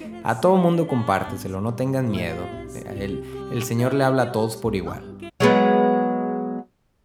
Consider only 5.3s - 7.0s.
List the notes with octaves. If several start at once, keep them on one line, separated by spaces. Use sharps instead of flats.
F#3 G#3 B3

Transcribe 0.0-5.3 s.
A todo mundo compárteselo, no tengan miedo. El, el Señor le habla a todos por igual